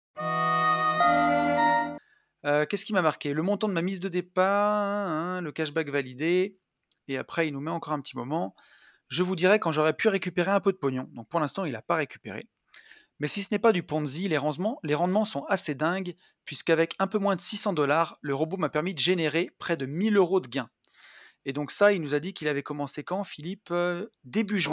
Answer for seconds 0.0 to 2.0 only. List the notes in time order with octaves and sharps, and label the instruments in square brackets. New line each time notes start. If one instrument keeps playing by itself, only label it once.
[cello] E3 F#4 [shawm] D#5
[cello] E2 D4 [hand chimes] F5
[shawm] A#5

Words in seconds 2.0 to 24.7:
Euh, Qu'est-ce qui m'a marqué? Le montant de ma mise de départ, le cashback validé, et après il nous met encore un petit moment. Je vous dirai quand j'aurai pu récupérer un peu de pognon. Donc pour l'instant, il n'a pas récupéré. Mais si ce n'est pas du Ponzi, les rendements, les rendements sont assez dingues, puisqu'avec un peu moins de 600 dollars, le robot m'a permis de générer près de 1000 euros de gains. Et donc ça, il nous a dit qu'il avait commencé quand, Philippe euh, Début juin.